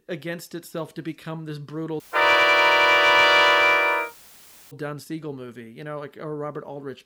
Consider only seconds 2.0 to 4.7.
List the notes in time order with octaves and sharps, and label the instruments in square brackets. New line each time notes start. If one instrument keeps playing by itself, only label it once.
[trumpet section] D#4 E4 F#4 A#4 B4 D5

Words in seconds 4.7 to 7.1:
Don Siegel movie, you know, like a Robert Aldrich